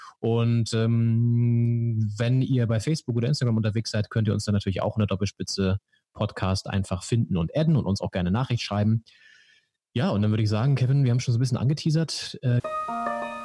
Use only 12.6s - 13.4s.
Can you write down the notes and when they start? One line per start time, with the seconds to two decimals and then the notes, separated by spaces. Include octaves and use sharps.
12.64 D#5
12.88 A#3
13.06 D5
13.22 D#6